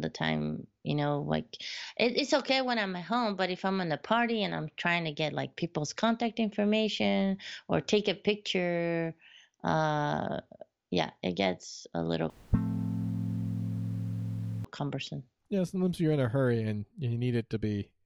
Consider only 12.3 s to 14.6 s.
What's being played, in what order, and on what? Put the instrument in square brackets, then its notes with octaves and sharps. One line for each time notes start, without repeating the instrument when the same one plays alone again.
[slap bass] A2 F3 A3 C4